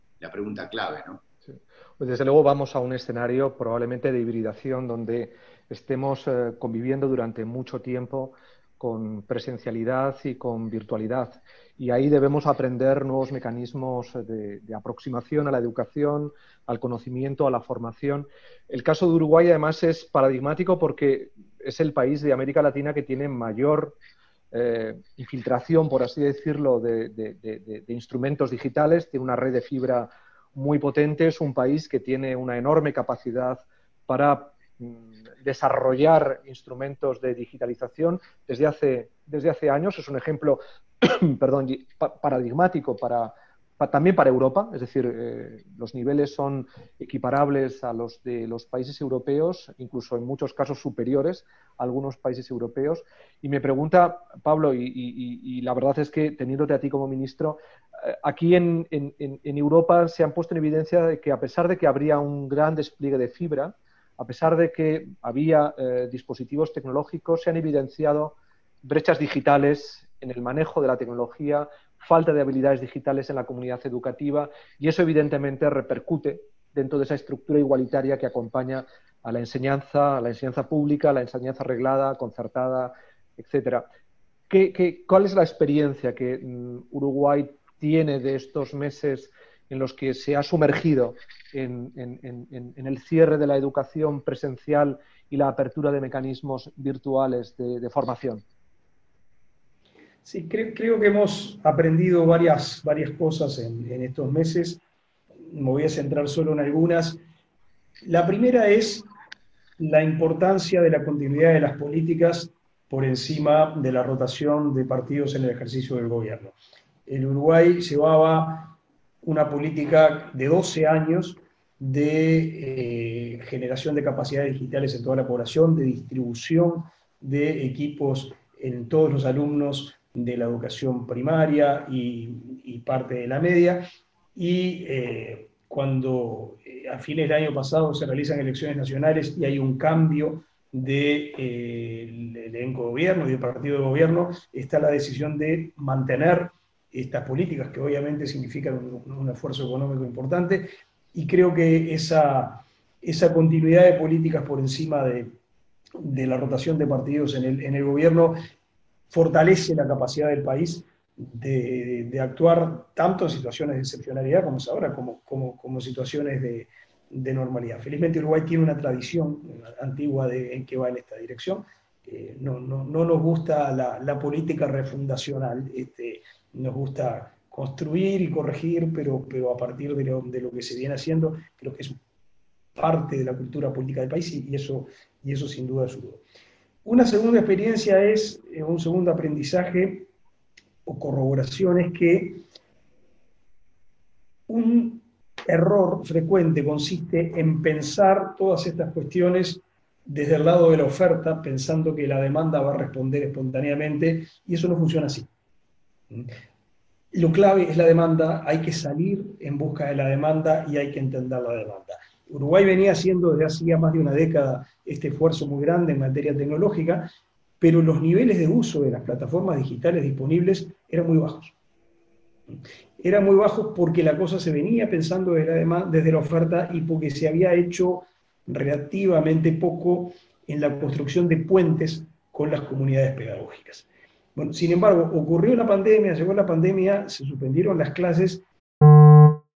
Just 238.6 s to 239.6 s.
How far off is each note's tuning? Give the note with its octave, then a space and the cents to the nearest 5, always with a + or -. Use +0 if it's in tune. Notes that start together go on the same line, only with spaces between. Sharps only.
D3 +40